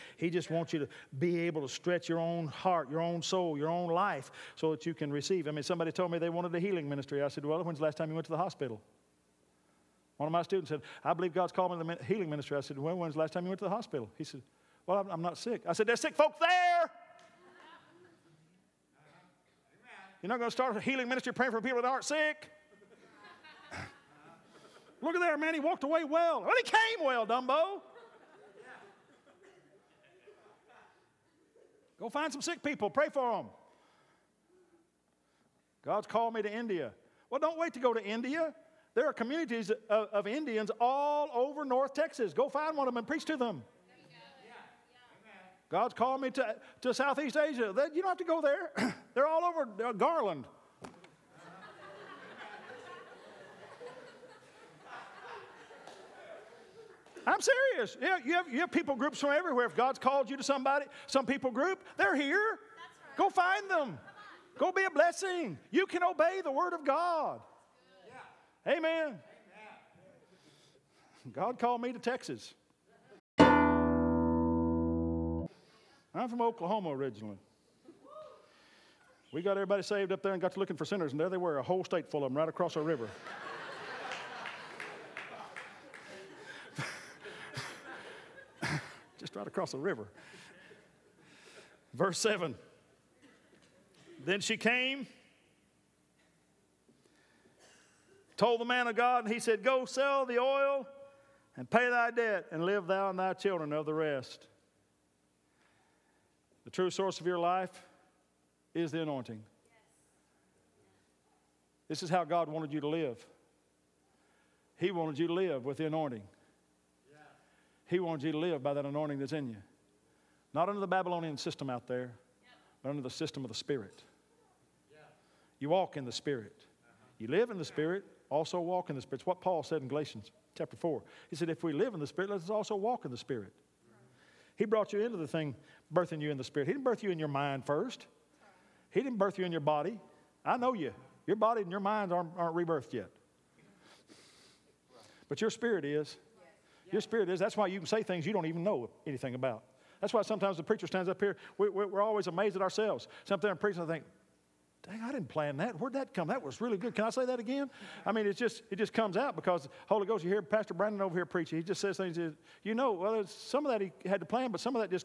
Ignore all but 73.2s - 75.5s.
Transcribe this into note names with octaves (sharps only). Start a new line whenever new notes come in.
E2 D4